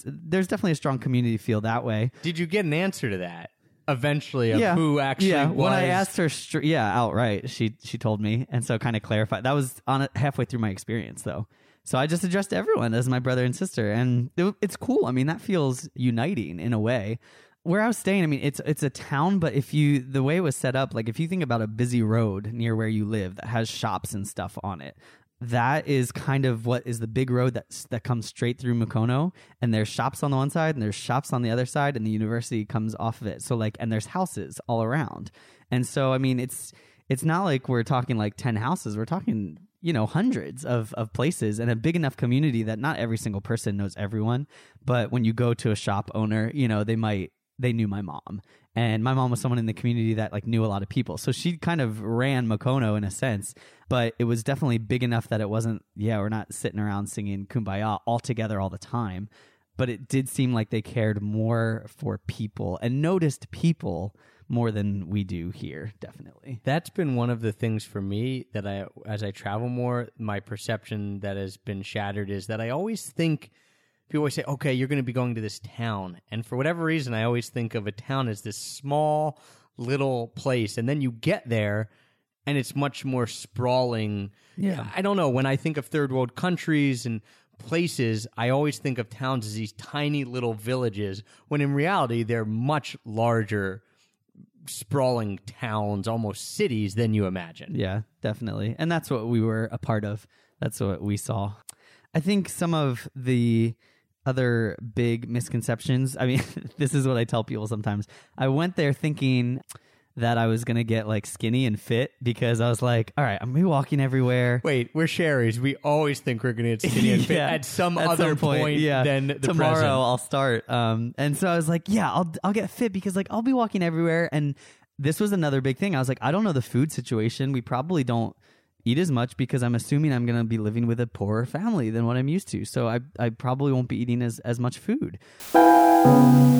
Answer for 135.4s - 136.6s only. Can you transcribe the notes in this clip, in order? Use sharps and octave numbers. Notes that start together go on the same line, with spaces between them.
E4 B4 F5 G5 G#5
C#3 B3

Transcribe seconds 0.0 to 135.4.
There's definitely a strong community feel that way. Did you get an answer to that eventually of yeah, who actually yeah. was? When I asked her, str- yeah, outright, she she told me, and so kind of clarified. That was on it halfway through my experience, though. So I just addressed everyone as my brother and sister, and it, it's cool. I mean, that feels uniting in a way. Where I was staying, I mean, it's it's a town, but if you the way it was set up, like if you think about a busy road near where you live that has shops and stuff on it, that is kind of what is the big road that that comes straight through Mukono, and there's shops on the one side and there's shops on the other side, and the university comes off of it. So like, and there's houses all around, and so I mean, it's it's not like we're talking like ten houses. We're talking you know hundreds of of places and a big enough community that not every single person knows everyone. But when you go to a shop owner, you know they might they knew my mom. And my mom was someone in the community that like knew a lot of people. So she kind of ran Mukono in a sense but it was definitely big enough that it wasn't yeah we're not sitting around singing kumbaya all together all the time. But it did seem like they cared more for people and noticed people more than we do here definitely That's been one of the things for me that I, as I travel more, my perception that has been shattered is that I always think people always say, okay, you're going to be going to this town. And for whatever reason, I always think of a town as this small little place. And then you get there and it's much more sprawling. Yeah. I don't know. When I think of third world countries and places, I always think of towns as these tiny little villages when in reality, they're much larger sprawling towns, almost cities than you imagine. Yeah, definitely. And that's what we were a part of. That's what we saw. I think some of the other big misconceptions, I mean, this is what I tell people sometimes. I went there thinking that I was gonna get like skinny and fit because I was like, all right, I'm gonna be walking everywhere. Wait, we're Sherry's. We always think we're to get skinny and fit Yeah, at some at other some point, yeah. than the tomorrow present. I'll start. Um, and so I was like, yeah, I'll I'll get fit because like I'll be walking everywhere. And this was another big thing. I was like, I don't know the food situation. We probably don't eat as much because I'm assuming I'm to be living with a poorer family than what I'm used to. So I I probably won't be eating as as much food.